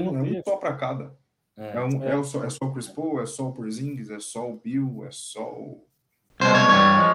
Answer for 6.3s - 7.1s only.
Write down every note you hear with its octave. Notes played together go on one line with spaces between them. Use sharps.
C2 B2 G#3 C5
C#5
G2 E3 G3 C#5
F3 G#3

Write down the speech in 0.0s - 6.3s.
um, é um só para cada. É, é, um, é. é, só, é só o Chris Paul, é só o Porzingis, é só o Bill, é só o,